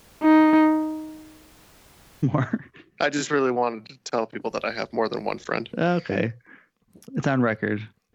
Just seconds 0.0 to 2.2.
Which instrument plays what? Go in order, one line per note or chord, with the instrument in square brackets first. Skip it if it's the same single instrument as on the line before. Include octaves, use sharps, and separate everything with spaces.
[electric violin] D#4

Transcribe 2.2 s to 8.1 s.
more. I just really wanted to tell people that I have more than one friend. Okay. It's on record.